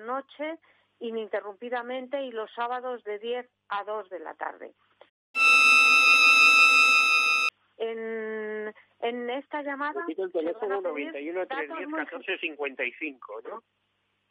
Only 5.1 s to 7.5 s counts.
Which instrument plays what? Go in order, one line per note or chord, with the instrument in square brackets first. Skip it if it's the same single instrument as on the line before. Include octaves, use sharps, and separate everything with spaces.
[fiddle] D#6 E6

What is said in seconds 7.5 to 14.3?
En, en esta llamada... Repito el teléfono 91 310 1455, ¿no?